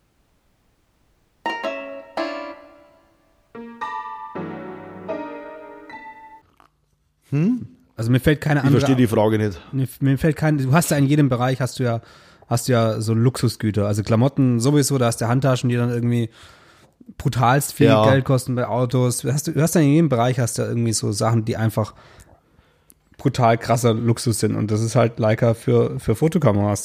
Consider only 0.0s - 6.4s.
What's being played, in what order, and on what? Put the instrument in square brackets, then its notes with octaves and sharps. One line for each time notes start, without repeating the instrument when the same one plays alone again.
[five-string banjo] A#4 A#5
C#4 E5
C#4 D4 E4 F4
[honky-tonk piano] A#3
A5 B5 D6 A#6
G2 E3 F#3 A3
D4 D#4 G#4 A#4 D#5 A#5
A5 B6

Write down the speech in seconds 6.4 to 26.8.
Hm? Also mir fällt keine Ich andere. verstehe die Frage nicht. Mir, mir fällt kein, du hast ja in jedem Bereich hast du ja, hast du ja so Luxusgüter. Also Klamotten sowieso, da hast du Handtaschen, die dann irgendwie brutalst viel Ja. Geld kosten bei Autos. Du hast, du hast ja in jedem Bereich hast du ja irgendwie so Sachen, die einfach brutal krasser Luxus sind. Und das ist halt Leica für, für Fotokameras.